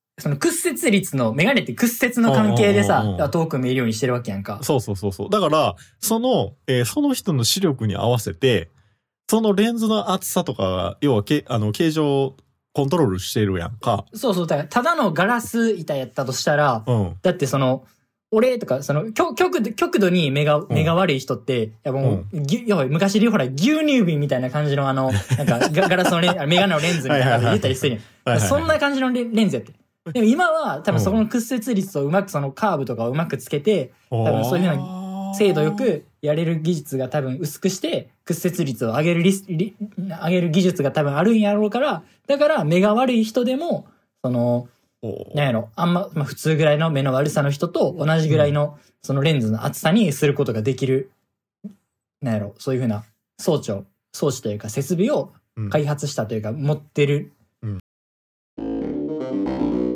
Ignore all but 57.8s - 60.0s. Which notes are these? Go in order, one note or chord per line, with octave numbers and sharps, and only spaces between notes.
A1
D1
D2
D#3
C3
G2
C2
A#1
B1